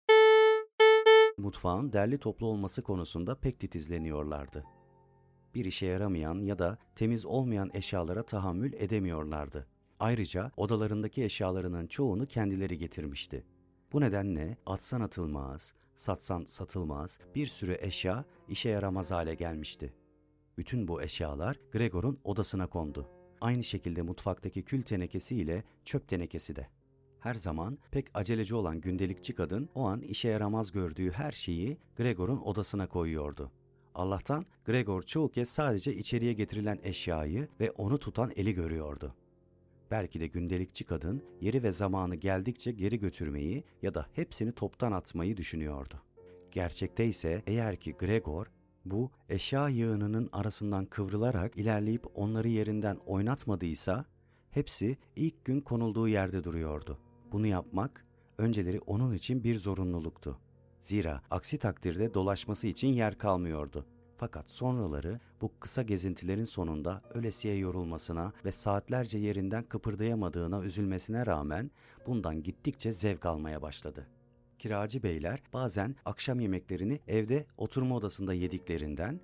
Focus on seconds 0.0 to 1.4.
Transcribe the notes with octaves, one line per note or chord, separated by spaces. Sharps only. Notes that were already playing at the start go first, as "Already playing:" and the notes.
A4
A4
A4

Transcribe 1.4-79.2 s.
mutfağın derli toplu olması konusunda pek titizleniyorlardı. Bir işe yaramayan ya da temiz olmayan eşyalara tahammül edemiyorlardı. Ayrıca odalarındaki eşyalarının çoğunu kendileri getirmişti. Bu nedenle atsan atılmaz, satsan satılmaz bir sürü eşya işe yaramaz hale gelmişti. Bütün bu eşyalar Gregor'un odasına kondu. Aynı şekilde mutfaktaki kül tenekesi ile çöp tenekesi de. Her zaman pek aceleci olan gündelikçi kadın o an işe yaramaz gördüğü her şeyi Gregor'un odasına koyuyordu. Allah'tan Gregor çoğu kez sadece içeriye getirilen eşyayı ve onu tutan eli görüyordu. Belki de gündelikçi kadın yeri ve zamanı geldikçe geri götürmeyi ya da hepsini toptan atmayı düşünüyordu. Gerçekte ise eğer ki Gregor bu eşya yığınının arasından kıvrılarak ilerleyip onları yerinden oynatmadıysa hepsi ilk gün konulduğu yerde duruyordu. Bunu yapmak önceleri onun için bir zorunluluktu. Zira aksi takdirde dolaşması için yer kalmıyordu. Fakat sonraları bu kısa gezintilerin sonunda ölesiye yorulmasına ve saatlerce yerinden kıpırdayamadığına üzülmesine rağmen bundan gittikçe zevk almaya başladı. Kiracı beyler bazen akşam yemeklerini evde oturma odasında yediklerinden